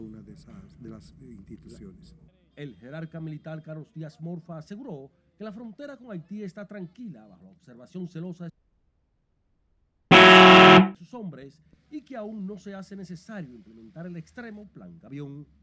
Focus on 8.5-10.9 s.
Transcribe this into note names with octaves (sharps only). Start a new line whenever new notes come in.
F#3 E4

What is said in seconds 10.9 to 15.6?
sus hombres y que aún no se hace necesario implementar el extremo plan Gavión.